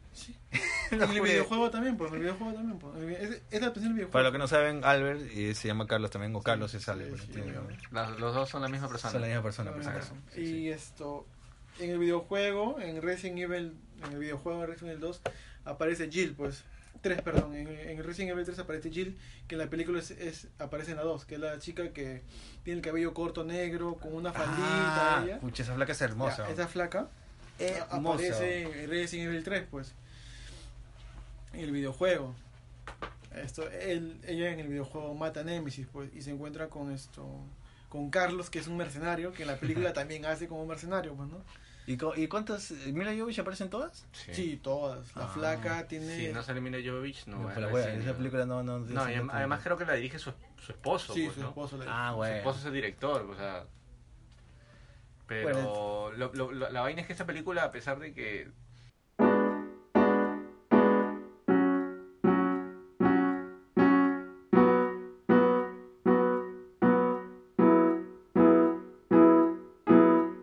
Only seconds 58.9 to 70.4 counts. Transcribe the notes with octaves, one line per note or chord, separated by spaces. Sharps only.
G#3 B3 D4 F#4
G#3 B3 D4 F#4
G#3 B3 D4 F#4
F#3 C#4 F#4
F#3 C#4 F#4
F#3 C#4 F#4
F#3 C#4 F#4
F#3 B3 F#4
F#3 B3 F#4
F#3 B3 F#4
F#3 B3 F#4
F#3 B3 E4 G#4
F#3 B3 E4 G#4
F#3 B3 E4 G#4
F#3 B3 E4 G#4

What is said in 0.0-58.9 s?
Sí. En el videojuego también, pues, en el videojuego también, pues. Es, es la del videojuego. Para los que no saben, Albert eh, se llama Carlos también, o Carlos Sí, es Albert. sí, tiene- los dos son la misma persona. Son la misma persona. Ah, por si acaso. razón. Sí, y sí. esto, en el videojuego, en Resident Evil, en el videojuego de Resident Evil 2, aparece Jill, pues. 3, perdón. En, en Resident Evil 3 aparece Jill, que en la película es, es- aparece en la 2, que es la chica que tiene el cabello corto negro, con una faldita. Ah, ella. pucha, esa flaca es hermosa. Ya, esa flaca. hermosa. aparece en Resident Evil 3, pues. En el videojuego. Esto, él, ella en el videojuego mata a Nemesis, pues, y se encuentra con esto, con Carlos, que es un mercenario, que en la película también hace como mercenario, pues, ¿no? ¿Y, ¿Y cuántas? ¿Mila Jovovich aparecen todas? Sí, todas. La Ah, flaca tiene... Si no se elimina Jovovich, no. No, va a pero bueno, esa película no... No, No, además creo que la dirige su, su esposo. sí, pues, su ¿no? esposo. la- Ah, Su bueno. esposo es el director, o sea. Pero lo- lo- lo- la vaina es que esta película, a pesar de que